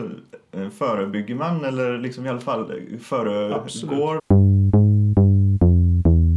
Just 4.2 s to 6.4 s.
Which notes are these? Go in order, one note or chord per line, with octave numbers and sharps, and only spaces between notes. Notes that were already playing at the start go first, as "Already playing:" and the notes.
G2
G#2
G2
F2
E2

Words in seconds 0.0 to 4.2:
eh, förebygger man eller liksom i alla fall föregår Absolut.